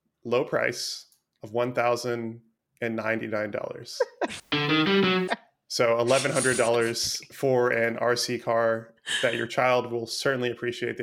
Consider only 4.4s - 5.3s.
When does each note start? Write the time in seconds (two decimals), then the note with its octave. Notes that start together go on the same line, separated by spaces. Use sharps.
4.53 D3
4.69 D#3
4.87 G3
5.04 F#3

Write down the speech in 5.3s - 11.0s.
so eleven hundred dollars for an RC car that your child will certainly appreciate the